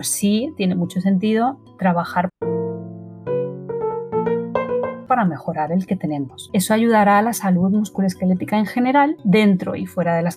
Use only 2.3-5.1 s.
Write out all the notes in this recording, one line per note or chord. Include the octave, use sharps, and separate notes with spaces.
A2 F3 A#4
C#3 F#3 B4
A#4
A4
A#4
A#2 F3 A4
A#4
C5
B4
C5